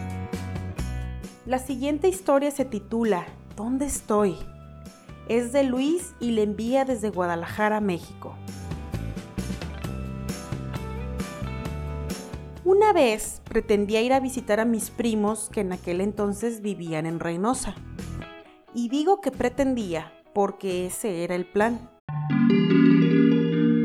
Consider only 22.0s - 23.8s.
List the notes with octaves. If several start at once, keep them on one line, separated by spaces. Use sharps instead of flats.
D3
G3 A#3 C#4
E3 G4
G3 A#3 C#4 F#4
F#4
E3 G4
A#4
A#3 C#4 G4
E3 A#4
A#3 D4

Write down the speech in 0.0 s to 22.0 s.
La siguiente historia se titula ¿Dónde estoy? Es de Luis y le envía desde Guadalajara, México. Una vez pretendía ir a visitar a mis primos que en aquel entonces vivían en Reynosa. Y digo que pretendía porque ese era el plan.